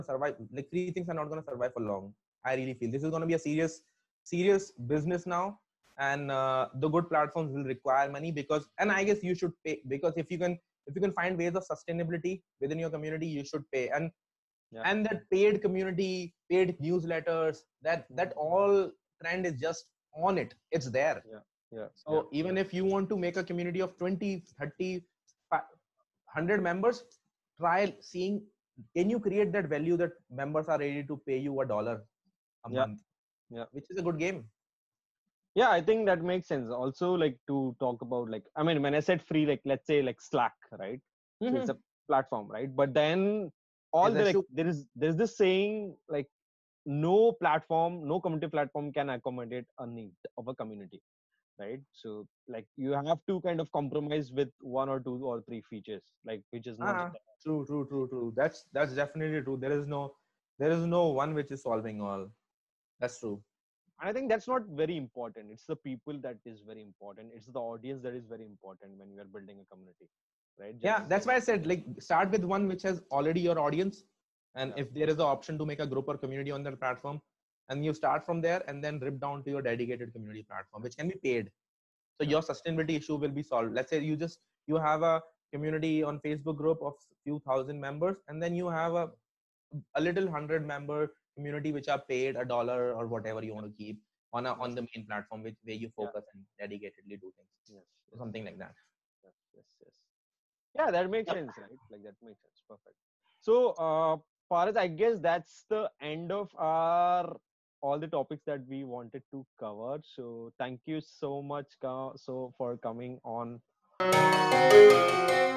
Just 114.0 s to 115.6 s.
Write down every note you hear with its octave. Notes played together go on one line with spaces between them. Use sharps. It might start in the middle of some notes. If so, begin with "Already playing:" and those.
Already playing: F#3
D#3
F#4
C4
G#3
F3
F#4
C4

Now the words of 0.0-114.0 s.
to survive like free things are not going to survive for long. I really feel this is going to be a serious serious business now and uh, the good platforms will require money because and i guess you should pay because if you can if you can find ways of sustainability within your community you should pay and Yeah. and that paid community paid newsletters that that all trend is just on it it's there yeah Yeah. so even if you want to make a community of 20, 30, 100 members, try seeing can you create that value that members are ready to pay you a dollar a Yeah. month? Yeah. Which is a good game. Yeah i think that makes sense also like to talk about like i mean when i said free like let's say like slack right so it's a platform right but then all the like, there is there's this saying like no platform no community platform can accommodate a need of a community right so like you have to kind of compromise with one or two or three features like which is not Ah, true, true, true, true. That's that's definitely true. There is no there is no one which is solving all. That's true. And i think that's not very important. It's the people that is very important. It's the audience that is very important when you are building a community right? Yeah that's why i said like start with one which has already your audience. And Yeah. if there is an option to make a group or community on that platform and you start from there and then rip down to your dedicated community platform which can be paid. So your sustainability issue will be solved. Let's say you just you have a community on facebook group of few thousand members and then you have a a little hundred member community which are paid a dollar or whatever you want to keep on a on the main platform which where you focus and dedicatedly do things yes, so something like that yes, yes, yes. Yeah, that makes Yep. sense, right? Like that makes sense. Perfect. So, uh, Paras, I guess that's the end of our all the topics that we wanted to cover. So, thank you so much, so for coming on